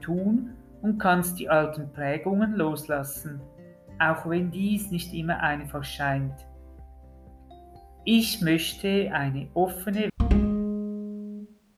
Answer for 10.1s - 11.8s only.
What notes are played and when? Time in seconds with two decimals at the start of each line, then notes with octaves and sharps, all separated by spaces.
10.20 A#3
10.31 G#3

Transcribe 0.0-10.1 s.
Tun und kannst die alten Prägungen loslassen, auch wenn dies nicht immer einfach scheint. Ich möchte eine offene